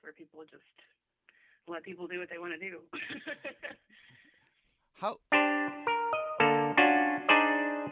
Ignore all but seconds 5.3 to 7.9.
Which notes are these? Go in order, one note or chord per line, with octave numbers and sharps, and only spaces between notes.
D4 G4 C5
A#4
D#5
D3 A#3 A4
C#4 D4 F4 F#4
D4 D#4 G#4 C5 D5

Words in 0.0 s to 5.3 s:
where people just let people do what they want to do. how